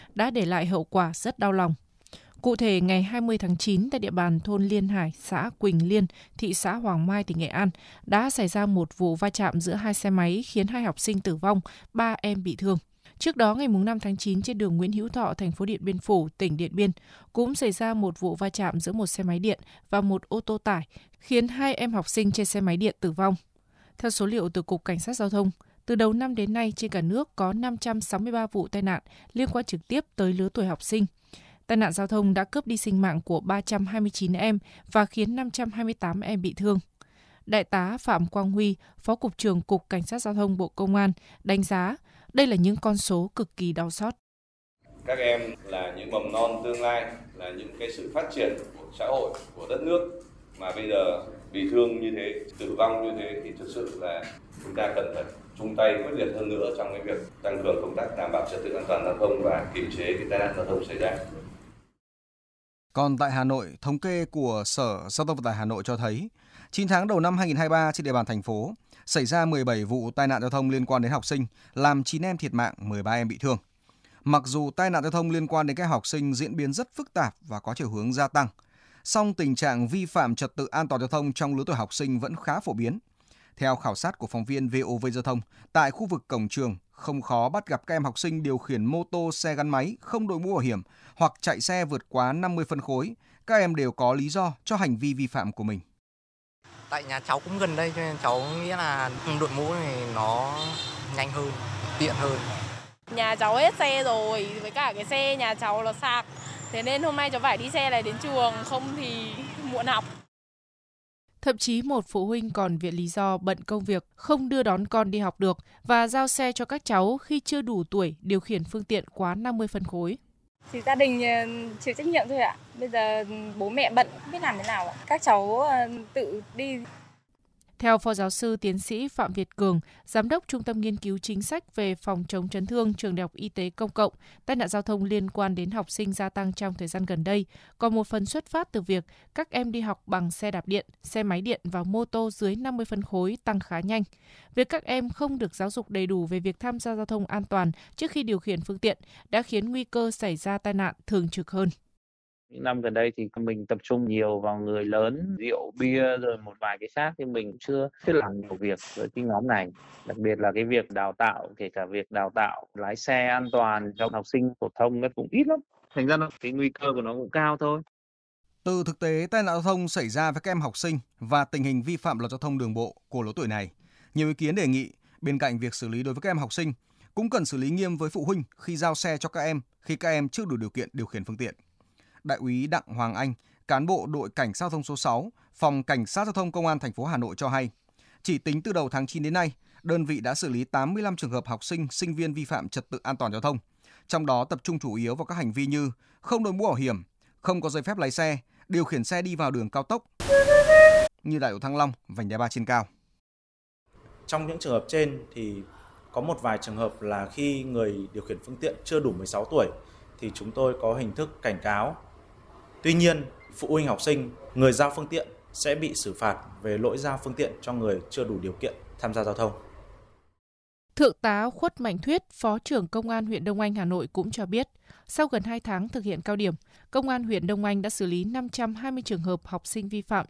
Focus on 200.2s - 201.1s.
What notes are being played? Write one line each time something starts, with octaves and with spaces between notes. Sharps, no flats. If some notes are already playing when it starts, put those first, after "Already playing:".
C#5
D5
D#5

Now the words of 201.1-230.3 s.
như đại lộ Thăng Long, vành đai ba trên cao. Trong những trường hợp trên thì có một vài trường hợp là khi người điều khiển phương tiện chưa đủ 16 tuổi thì chúng tôi có hình thức cảnh cáo Tuy nhiên, phụ huynh học sinh, người giao phương tiện sẽ bị xử phạt về lỗi giao phương tiện cho người chưa đủ điều kiện tham gia giao thông. Thượng tá Khuất Mạnh Thuyết, Phó trưởng Công an huyện Đông Anh Hà Nội cũng cho biết, sau gần 2 tháng thực hiện cao điểm, Công an huyện Đông Anh đã xử lý 520 trường hợp học sinh vi phạm